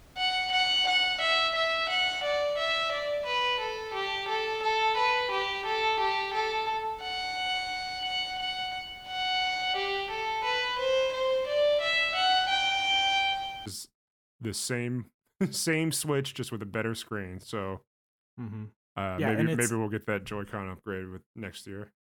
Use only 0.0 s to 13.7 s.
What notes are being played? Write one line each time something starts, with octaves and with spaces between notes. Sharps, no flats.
F#5
F#5
F#5
E5
E5
F#5
D5
E5
D5
B4
A4
G4
A4
A4
B4
G4
A4
G4
A4
F#5
F#5
F#5
F#5
G4
A4
B4
C5
C5
D5
E5
F#5
G5